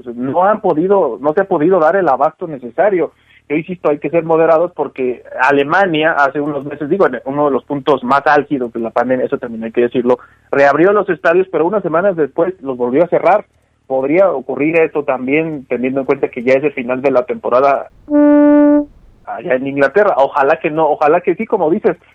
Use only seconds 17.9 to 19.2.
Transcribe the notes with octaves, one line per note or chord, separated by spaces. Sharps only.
D4